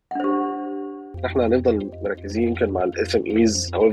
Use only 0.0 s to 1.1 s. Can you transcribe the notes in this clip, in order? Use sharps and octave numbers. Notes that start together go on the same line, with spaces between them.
D4 G4 C5 F#5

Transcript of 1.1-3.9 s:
إحنا هنفضل مركزين يمكن مع ال SMEs